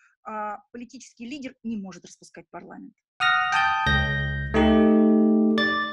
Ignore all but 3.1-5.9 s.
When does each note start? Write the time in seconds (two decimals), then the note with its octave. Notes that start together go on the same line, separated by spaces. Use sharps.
3.20 F#5 D#6 F6 A#6
3.52 G5 A5 D#6 G6
3.86 C#2 G6 A#6
4.54 A3 D#4 G4
5.58 D5 A6